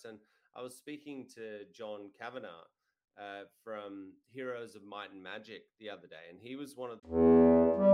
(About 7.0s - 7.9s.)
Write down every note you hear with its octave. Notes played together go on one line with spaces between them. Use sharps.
E2
G3